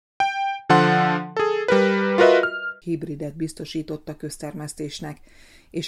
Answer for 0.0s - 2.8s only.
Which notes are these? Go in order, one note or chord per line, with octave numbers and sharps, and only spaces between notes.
G5
D3 F3 A4 F#5 C6
G#4 A4
G3 A#4 B4
F4 F#4 A#4 B4 D#5 E5
F6